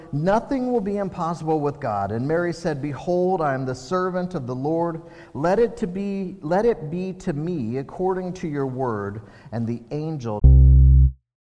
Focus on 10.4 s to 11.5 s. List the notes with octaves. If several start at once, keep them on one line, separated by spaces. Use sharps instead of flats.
C2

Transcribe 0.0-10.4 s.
nothing will be impossible with God. And Mary said, Behold, I am the servant of the Lord. Let it, to be, let it be to me according to your word. And the angel